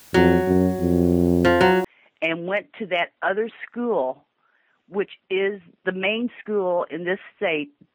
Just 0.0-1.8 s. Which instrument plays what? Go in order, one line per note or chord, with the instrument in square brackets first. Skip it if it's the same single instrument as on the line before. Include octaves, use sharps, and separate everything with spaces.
[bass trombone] F2 [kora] F#3
[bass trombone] F#2
F2
[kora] F3
F#3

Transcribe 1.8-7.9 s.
and went to that other school, which is the main school in this state